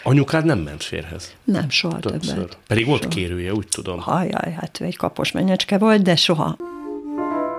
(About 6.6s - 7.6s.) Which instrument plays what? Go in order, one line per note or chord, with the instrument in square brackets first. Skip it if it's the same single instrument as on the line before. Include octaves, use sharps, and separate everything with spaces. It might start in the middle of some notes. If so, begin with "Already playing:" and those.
Already playing: [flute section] F4
D4
G#4
D4
[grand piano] F4 [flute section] D#5
[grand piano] E4 [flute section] B4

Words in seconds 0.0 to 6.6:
Anyukád nem ment férhez? Nem, soha Többször. többet. Pedig soha. kérője, úgy tudom. Hajjaj, hát ő egy kapos mennyecske volt, de soha.